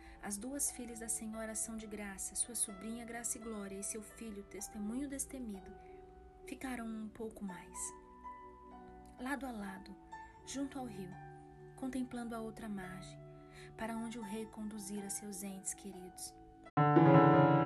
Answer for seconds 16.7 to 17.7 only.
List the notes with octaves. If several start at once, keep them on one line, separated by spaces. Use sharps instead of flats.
D3
E3
C#3
D3
C#3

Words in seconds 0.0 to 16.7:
as duas filhas da Senhora São de Graça, sua sobrinha Graça e Glória e seu filho Testemunho Destemido, ficaram um pouco mais. Lado a lado, junto ao rio, contemplando a outra margem, para onde o rei conduzira seus entes queridos,